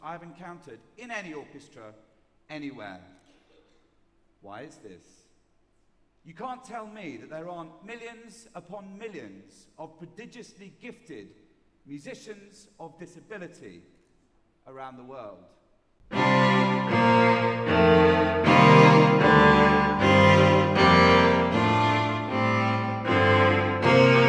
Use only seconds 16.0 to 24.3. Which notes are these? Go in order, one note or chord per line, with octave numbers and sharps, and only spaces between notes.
C3 G3 D4 F4
A#2 F3 A#3
F2 D#3 A3
C3 D#3 G3 A#3 F4
D2 D3 G3
G2 D#3 G3 C4 F4
F2 C3 G3 A#3
A2 A3 D4 F4
A2 G3 C4
G2 D3 F3 C4
C3 F3 A#3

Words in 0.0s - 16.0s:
I've encountered in any orchestra anywhere. Why is this? You can't tell me that there aren't millions upon millions of prodigiously gifted musicians of disability around the world.